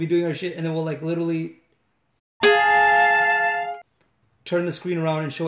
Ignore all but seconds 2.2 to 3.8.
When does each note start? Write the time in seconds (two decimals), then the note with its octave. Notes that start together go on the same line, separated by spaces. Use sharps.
2.43 G#4 F5 G#5 A5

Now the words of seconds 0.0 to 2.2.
be doing our shit, and then we'll like literally